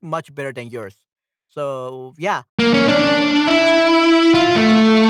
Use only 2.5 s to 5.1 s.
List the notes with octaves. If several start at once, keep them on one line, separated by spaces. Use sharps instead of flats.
A#3
C#4
D4
E4
F4
A3